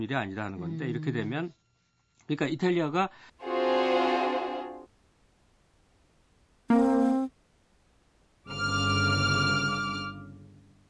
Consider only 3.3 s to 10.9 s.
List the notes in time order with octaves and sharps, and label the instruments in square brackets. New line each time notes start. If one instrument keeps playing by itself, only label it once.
[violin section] C4 D4 F4 F#4 G#4 C5
[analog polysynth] A#3 [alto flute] C4
[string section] G1 C#3 D6 F6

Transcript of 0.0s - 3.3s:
일이 아니다 하는 건데 음. 이렇게 되면 그러니까 이탈리아가